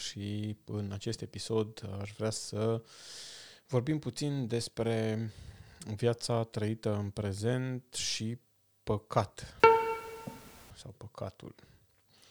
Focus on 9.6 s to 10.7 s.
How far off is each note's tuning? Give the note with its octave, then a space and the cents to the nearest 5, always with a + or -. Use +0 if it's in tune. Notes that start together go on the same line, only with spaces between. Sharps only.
A4 +45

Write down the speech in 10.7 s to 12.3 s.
sau păcatul.